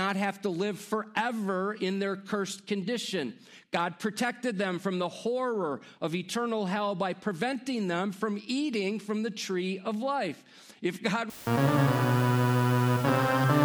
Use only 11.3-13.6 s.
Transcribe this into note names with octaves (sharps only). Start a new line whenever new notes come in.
A#2
C#3
D3
C#3
B2
C#3
C3
D3